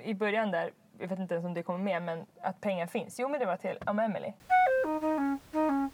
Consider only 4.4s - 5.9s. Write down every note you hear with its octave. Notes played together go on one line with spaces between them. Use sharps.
F#5
C5
D#4
D#4
C#4
D#4
C#4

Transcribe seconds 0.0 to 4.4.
i början där, jag vet inte ens om det kommer med, men att pengar finns. Jo men det var till om Emily.